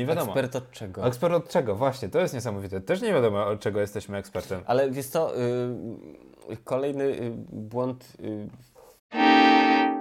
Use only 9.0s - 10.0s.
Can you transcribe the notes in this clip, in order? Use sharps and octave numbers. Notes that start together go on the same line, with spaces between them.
A#3 C#4 D#4 G4 A4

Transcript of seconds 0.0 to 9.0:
nie wiadomo. ekspert od czego? Ekspert od czego? Właśnie, to jest niesamowite. Też nie wiadomo, od czego jesteśmy ekspertem. Ale wiesz co, y, kolejny y, błąd y,